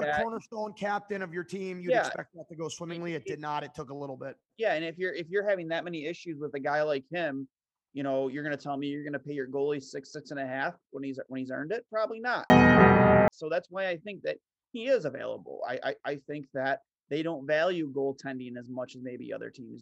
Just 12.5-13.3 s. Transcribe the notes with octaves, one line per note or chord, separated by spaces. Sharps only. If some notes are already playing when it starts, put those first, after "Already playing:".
Already playing: F1 E2 B2 G3 D#5
F1 E2 B2 G3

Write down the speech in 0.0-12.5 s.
that. cornerstone captain of your team, you'd Yeah. expect that to go swimmingly. It did not. It took a little bit. Yeah, and if you're if you're having that many issues with a guy like him, you know, you're gonna tell me you're gonna pay your goalie six, six and a half when he's when he's earned it? Probably not.